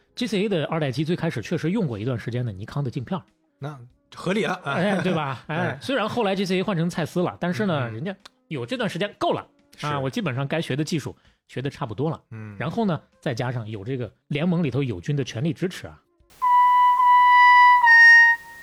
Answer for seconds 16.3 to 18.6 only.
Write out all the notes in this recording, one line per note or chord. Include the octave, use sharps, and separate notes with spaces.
B5
B5
A#5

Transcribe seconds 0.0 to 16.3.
GCA 的二代机最开始确实用过一段时间的尼康的镜片儿，那合理了啊。哎，对吧？哎哎，虽然后来 GCA 换成蔡司了，但是呢，嗯人家 有这段时间够了啊，我基本上该学的技术学的差不多了。嗯，然后呢，再加上有这个联盟里头友军的全力支持啊，